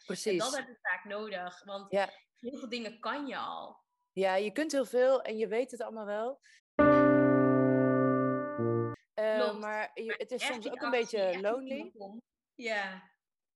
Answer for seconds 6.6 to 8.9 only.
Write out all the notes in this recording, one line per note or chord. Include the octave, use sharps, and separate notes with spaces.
C3 D4
A#2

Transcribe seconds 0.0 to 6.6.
Precies. En dat heb je vaak nodig, want heel veel dingen kan je al. Ja, je kunt heel veel en je weet het allemaal wel.